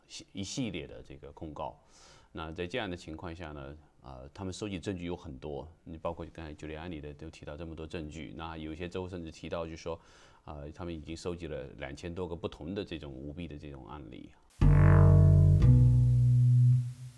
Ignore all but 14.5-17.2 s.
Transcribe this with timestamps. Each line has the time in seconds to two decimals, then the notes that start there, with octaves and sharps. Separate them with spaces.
14.61 F#1 D3
15.60 B1 B2